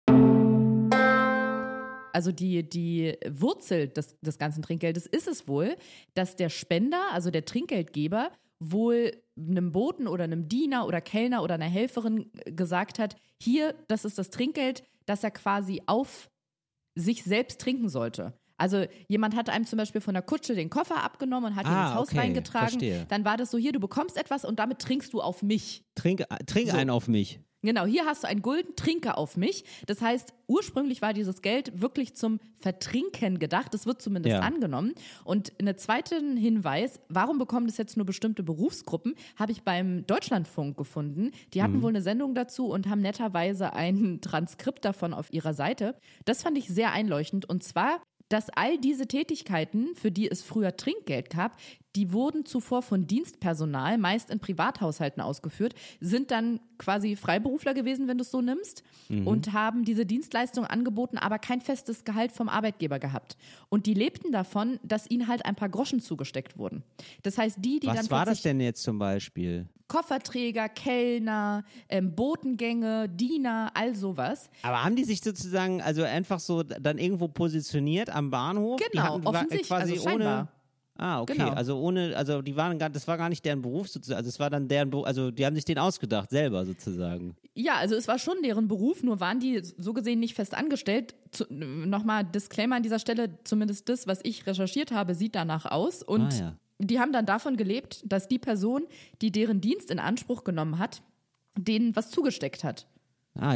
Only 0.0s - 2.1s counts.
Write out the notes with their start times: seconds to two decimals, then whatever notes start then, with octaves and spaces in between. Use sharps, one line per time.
0.08 C3 A3
0.92 C4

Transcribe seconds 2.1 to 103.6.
also die, die Wurzel des, des ganzen Trinkgeldes ist es wohl, dass der Spender, also der Trinkgeldgeber, wohl einem Boten oder einem Diener oder Kellner oder einer Helferin gesagt hat, hier, das ist das Trinkgeld, das er quasi auf sich selbst trinken sollte. Also jemand hat einem zum Beispiel von der Kutsche den Koffer abgenommen und hat ihn Ah, ins Haus okay, reingetragen. verstehe. Dann war das so, hier, du bekommst etwas und damit trinkst du auf mich. Trink, trink So. einen auf mich. Genau, hier hast du einen Gulden, trinke auf mich. Das heißt, ursprünglich war dieses Geld wirklich zum Vertrinken gedacht. Das wird zumindest Ja. angenommen. Und einen zweiten Hinweis, warum bekommen das jetzt nur bestimmte Berufsgruppen, habe ich beim Deutschlandfunk gefunden. Die hatten wohl eine Sendung dazu und haben netterweise ein Transkript davon auf ihrer Seite. Das fand ich sehr einleuchtend. Und zwar dass all diese Tätigkeiten, für die es früher Trinkgeld gab, die wurden zuvor von Dienstpersonal, meist in Privathaushalten ausgeführt, sind dann quasi Freiberufler gewesen, wenn du es so nimmst, und haben diese Dienstleistung angeboten, aber kein festes Gehalt vom Arbeitgeber gehabt. Und die lebten davon, dass ihnen halt ein paar Groschen zugesteckt wurden. Das heißt, die, die dann Was war das denn jetzt zum Beispiel? Kofferträger, Kellner, ähm, Botengänge, Diener, all sowas. Aber haben die sich sozusagen also einfach so dann irgendwo positioniert am Bahnhof? die Genau, hatten, wa- offensichtlich, quasi also ohne. scheinbar. Ah, okay. Genau. Also ohne, also die waren gar, das war gar nicht deren Beruf sozusagen. Also es war dann deren Beruf, also die haben sich den ausgedacht selber sozusagen. Ja, also es war schon deren Beruf, nur waren die so gesehen nicht fest angestellt. Nochmal Disclaimer an dieser Stelle, zumindest das, was ich recherchiert habe, sieht danach aus. Und Ah, ja. die haben dann davon gelebt, dass die Person, die deren Dienst in Anspruch genommen hat, denen was zugesteckt hat. Ah